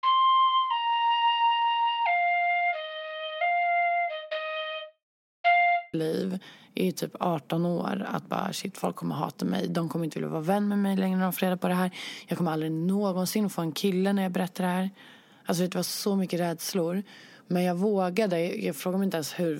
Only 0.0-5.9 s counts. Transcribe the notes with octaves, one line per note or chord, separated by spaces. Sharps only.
C6
A#5
F5
D#5
F5
D#5
D#5
F5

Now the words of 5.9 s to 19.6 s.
liv. I typ 18 år. Att bara shit folk kommer hata mig. De kommer inte vilja vara vän med mig längre när de får reda på det här. Jag kommer aldrig någonsin få en kille när jag berättar det här. Alltså det var så mycket rädslor. Men jag vågade. Jag frågar mig inte ens hur.